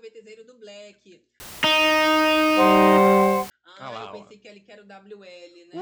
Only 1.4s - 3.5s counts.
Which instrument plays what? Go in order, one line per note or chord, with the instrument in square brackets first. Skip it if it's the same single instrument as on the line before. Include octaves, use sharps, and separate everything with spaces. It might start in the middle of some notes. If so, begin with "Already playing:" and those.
[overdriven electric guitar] D#4
[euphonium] G3 [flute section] C5 F#5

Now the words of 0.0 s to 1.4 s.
VTZero do Black.